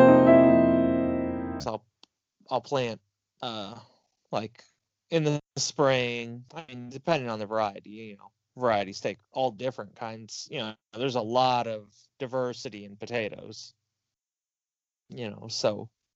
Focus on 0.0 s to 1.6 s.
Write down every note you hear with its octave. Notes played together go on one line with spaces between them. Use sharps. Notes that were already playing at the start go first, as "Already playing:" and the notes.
Already playing: C3 F3 A#3 C4 C5
D#4 D#5
E4 E5
C3 F3 A#3